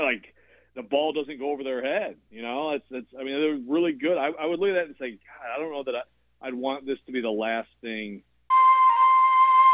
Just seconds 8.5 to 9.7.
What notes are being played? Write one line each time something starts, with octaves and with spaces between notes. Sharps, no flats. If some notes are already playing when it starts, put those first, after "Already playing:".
Already playing: C6
A#5
C6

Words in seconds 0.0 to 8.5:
Like the ball doesn't go over their head. You know, it's it's. I mean, they're really good. I, I would look at that and say, God, I don't know that I, I'd want this to be the last thing